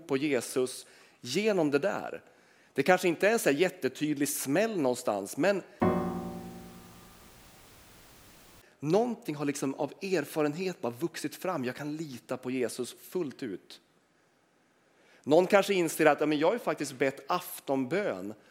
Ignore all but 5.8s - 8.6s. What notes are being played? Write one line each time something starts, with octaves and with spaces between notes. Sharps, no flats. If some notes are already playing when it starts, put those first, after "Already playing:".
A#1 F#2 A#2 F#4 C6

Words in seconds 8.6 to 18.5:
någonting har liksom av erfarenhet bara vuxit fram. Jag kan lita på Jesus fullt ut. Någon kanske inser att men jag har faktiskt bett aftonbön